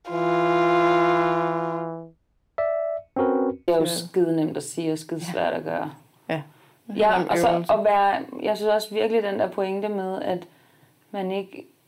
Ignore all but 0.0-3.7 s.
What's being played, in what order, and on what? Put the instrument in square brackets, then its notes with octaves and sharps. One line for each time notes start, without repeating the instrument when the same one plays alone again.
[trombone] E3 [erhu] F4
[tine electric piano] D5 E5
C4 C#4 F#4 A#4 B4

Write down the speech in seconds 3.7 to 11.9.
er jo skide nemt at sige og skide svært at gøre. Ja. Ja, og så at være, jeg synes også virkelig den der pointe med, at man ikke,